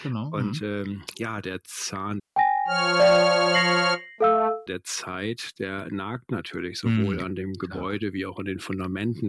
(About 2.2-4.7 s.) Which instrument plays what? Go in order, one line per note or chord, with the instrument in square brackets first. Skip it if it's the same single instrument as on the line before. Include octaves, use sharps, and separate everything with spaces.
[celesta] G5 G#5 A#6
[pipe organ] F3 C#5 F6
[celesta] D5 F5 G5
A#6 C7 F#7
[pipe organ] A3 [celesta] A4 F5 E6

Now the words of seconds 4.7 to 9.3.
der Zeit, der nagt natürlich sowohl mhm. an dem Gebäude wie auch an den Fundamenten.